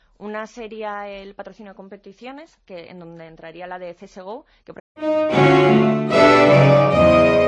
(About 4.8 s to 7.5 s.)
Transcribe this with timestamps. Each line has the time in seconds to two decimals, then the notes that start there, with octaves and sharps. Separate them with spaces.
4.99 D#4
5.30 D3 C#4 F4 F#4
5.68 A3
6.10 B2 D4 G4 A4 B4 E5
6.47 C#3 F#3 D#4 D5
6.90 E2 C5 D#5